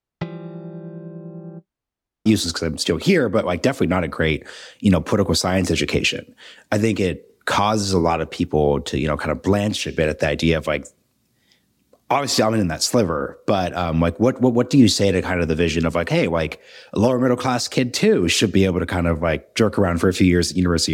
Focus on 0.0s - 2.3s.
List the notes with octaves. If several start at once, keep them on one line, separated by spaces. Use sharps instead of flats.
E3 F3 G3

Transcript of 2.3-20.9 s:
useless because I'm still here, but like definitely not a great you know political science education. I think it causes a lot of people to, you know, kind of blanch a bit at the idea of like, obviously I'm in that sliver, but um, like what, what what do you say to kind of the vision of like, hey, like a lower middle class kid too should be able to kind of like jerk around for a few years at University